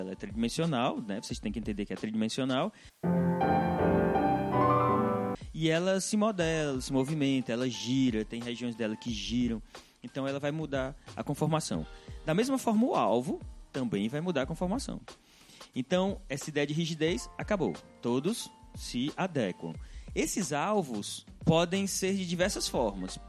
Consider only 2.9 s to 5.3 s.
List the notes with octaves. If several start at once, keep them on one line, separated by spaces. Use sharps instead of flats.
F2 C3 F3
E2 D3 F3 A3 G5
C2 C3 F3 A3 D4
C3 G3 D4 G5
B2 B3 D4 B5
C6
D6
E6
A2 G3 B3 D4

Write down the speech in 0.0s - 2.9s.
Ela é tridimensional, né? Vocês têm que entender que é tridimensional.